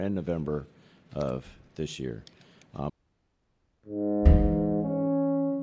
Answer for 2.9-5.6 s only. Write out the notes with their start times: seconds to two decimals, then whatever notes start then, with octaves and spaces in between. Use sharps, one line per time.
3.86 G#2
4.25 E3
4.83 C#4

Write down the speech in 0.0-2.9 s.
and November of this year. Uh,